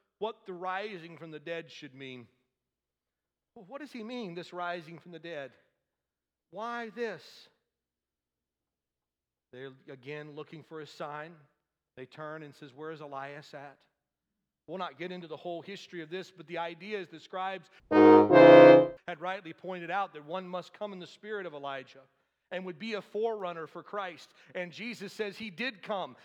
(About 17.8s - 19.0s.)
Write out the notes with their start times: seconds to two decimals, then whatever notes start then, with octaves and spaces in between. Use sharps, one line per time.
17.91 G#2 D#4 F#4 A#4
18.30 C#3 E3 D#4 F4 C5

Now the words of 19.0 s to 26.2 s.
had rightly pointed out that one must come in the spirit of Elijah and would be a forerunner for Christ. And Jesus says he did come.